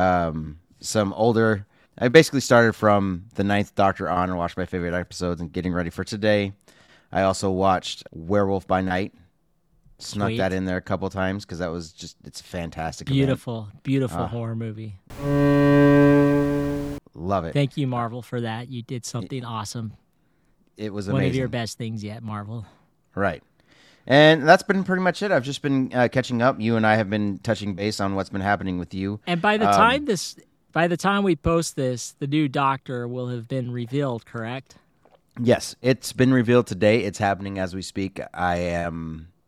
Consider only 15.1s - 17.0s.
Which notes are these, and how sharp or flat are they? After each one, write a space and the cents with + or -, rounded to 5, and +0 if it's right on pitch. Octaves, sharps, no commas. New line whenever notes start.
D3 -45